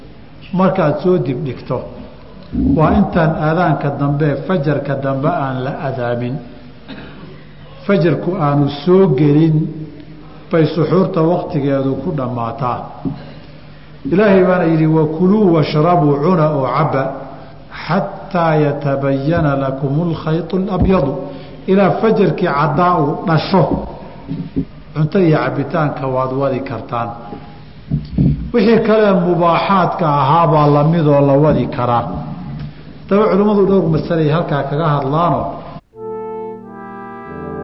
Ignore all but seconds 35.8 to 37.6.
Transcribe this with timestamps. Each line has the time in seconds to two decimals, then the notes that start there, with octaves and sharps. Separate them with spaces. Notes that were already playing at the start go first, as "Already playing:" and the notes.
35.95 A#2 G3 F4 A4
36.60 E4 G4
37.26 E2 D3 G3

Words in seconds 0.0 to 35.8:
markaad soo dibdhigto waa intaan aadaanka dambe fajarka dambe aan la adaamin fajarku aanu soo gelin bay suxuurta waktigeedu ku dhammaataa ilaahay baana yidhi wakuluu washrabuu cuna oo caba xataa yatabayana lakum lkhayط اlabyadu ilaa fajarkii caddaa uu dhasho cunto iyo cabitaanka waad wadi kartaan. Wixii kale mubaaxaadka ahaabaa lamidoo la wadi karaa. Daba culimmadu dhowr masalay halkaa kaga hadlaano